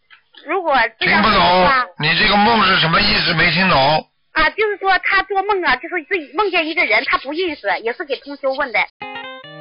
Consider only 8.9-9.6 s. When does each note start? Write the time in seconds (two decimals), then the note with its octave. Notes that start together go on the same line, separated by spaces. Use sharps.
9.02 C4 G#4
9.15 A#4
9.24 C5
9.44 D#3 D5